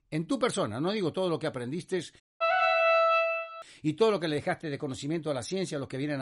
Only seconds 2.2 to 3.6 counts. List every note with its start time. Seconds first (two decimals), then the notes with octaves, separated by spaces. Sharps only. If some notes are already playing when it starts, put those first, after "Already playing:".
2.41 E5
2.50 F#5
2.60 E5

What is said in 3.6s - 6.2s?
y todo lo que le dejaste de conocimiento a la ciencia, a los que vienen